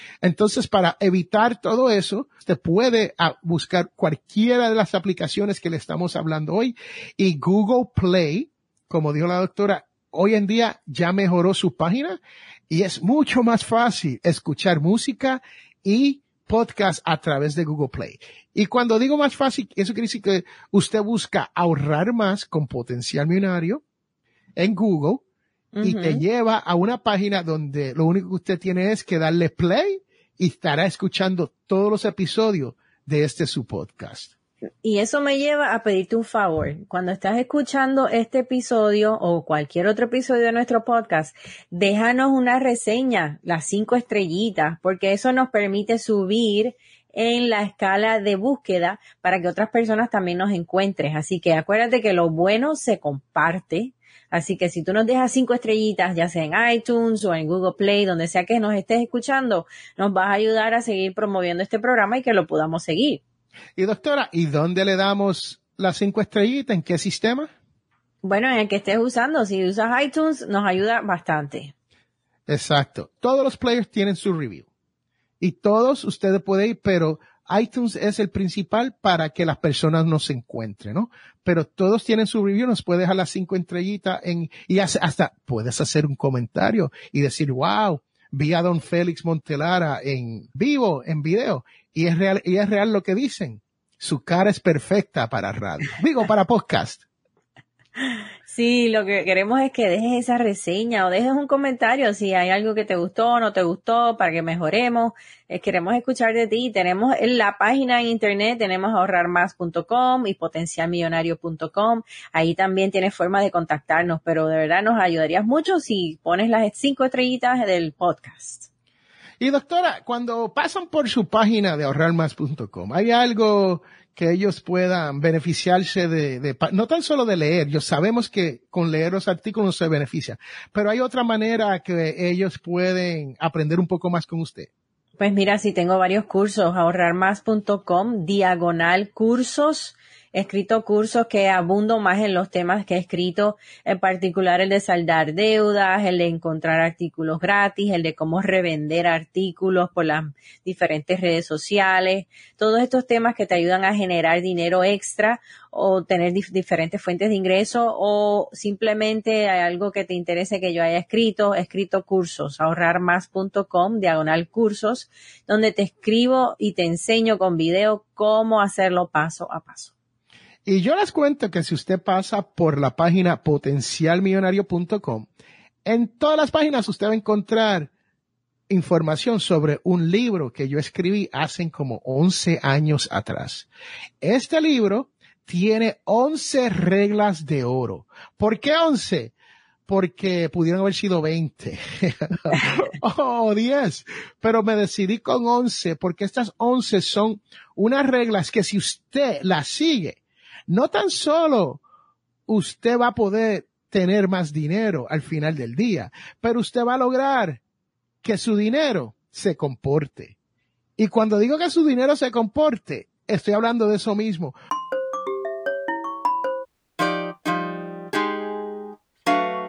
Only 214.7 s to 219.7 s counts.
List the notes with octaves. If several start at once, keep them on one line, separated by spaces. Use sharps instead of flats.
C6
C5
D6
G4
E5
C#5
E4
C#6
B5
C5
F3 D#4 G4 D5
F3 G3 D#4
G#3 D#4 G4 G#4
F#3 A3 D4 F#4 B4 F5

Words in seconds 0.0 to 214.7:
Entonces, para evitar todo eso, usted puede ah, buscar cualquiera de las aplicaciones que le estamos hablando hoy y Google Play, como dijo la doctora, hoy en día ya mejoró su página y es mucho más fácil escuchar música y podcast a través de Google Play. Y cuando digo más fácil, eso quiere decir que usted busca ahorrar más con potencial millonario en Google y te lleva a una página donde lo único que usted tiene es que darle play y estará escuchando todos los episodios de este su podcast. Y eso me lleva a pedirte un favor. Cuando estás escuchando este episodio o cualquier otro episodio de nuestro podcast, déjanos una reseña, las cinco estrellitas, porque eso nos permite subir en la escala de búsqueda para que otras personas también nos encuentres. Así que acuérdate que lo bueno se comparte. Así que si tú nos dejas cinco estrellitas, ya sea en iTunes o en Google Play, donde sea que nos estés escuchando, nos vas a ayudar a seguir promoviendo este programa y que lo podamos seguir. Y doctora, ¿y dónde le damos las cinco estrellitas? ¿En qué sistema? Bueno, en el que estés usando, si usas iTunes, nos ayuda bastante. Exacto. Todos los players tienen su review. Y todos ustedes pueden ir, pero iTunes es el principal para que las personas nos encuentren, ¿no? Pero todos tienen su review, nos puedes dejar las cinco estrellitas en, y hasta puedes hacer un comentario y decir, wow, vi a don Félix Montelara en vivo, en video, y es real, y es real lo que dicen. Su cara es perfecta para radio. Digo, para podcast. Sí, lo que queremos es que dejes esa reseña o dejes un comentario si hay algo que te gustó o no te gustó para que mejoremos. Eh, queremos escuchar de ti. Tenemos en la página en internet, tenemos ahorrarmás.com y potencialmillonario.com. Ahí también tienes forma de contactarnos, pero de verdad nos ayudarías mucho si pones las cinco estrellitas del podcast. Y doctora, cuando pasan por su página de ahorrarmás.com, ¿hay algo que ellos puedan beneficiarse de, no tan solo de leer, yo sabemos que con leer los artículos se beneficia, pero hay otra manera que ellos pueden aprender un poco más con usted. Pues mira, si tengo varios cursos, ahorrarmás.com, diagonal cursos, He escrito cursos que abundo más en los temas que he escrito, en particular el de saldar deudas, el de encontrar artículos gratis, el de cómo revender artículos por las diferentes redes sociales, todos estos temas que te ayudan a generar dinero extra o tener diferentes fuentes de ingreso o simplemente hay algo que te interese que yo haya escrito, he escrito cursos, ahorrarmás.com, diagonal cursos, donde te escribo y te enseño con video cómo hacerlo paso a paso. Y yo les cuento que si usted pasa por la página potencialmillonario.com, en todas las páginas usted va a encontrar información sobre un libro que yo escribí hace como 11 años atrás. Este libro tiene 11 reglas de oro. ¿Por qué 11? Porque pudieron haber sido 20 o 10, pero me decidí con 11 porque estas 11 son unas reglas que si usted las sigue, no tan solo usted va a poder tener más dinero al final del día, pero usted va a lograr que su dinero se comporte. Y cuando digo que su dinero se comporte, estoy hablando de eso mismo.